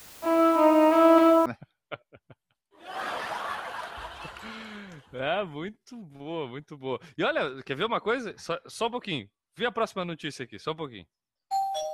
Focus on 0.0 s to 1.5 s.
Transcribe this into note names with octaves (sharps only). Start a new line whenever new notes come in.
E4
D#4
E4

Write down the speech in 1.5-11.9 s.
né? É, muito boa, muito boa. E olha, quer ver uma coisa? Só, só um pouquinho. Vê a próxima notícia aqui, só um pouquinho.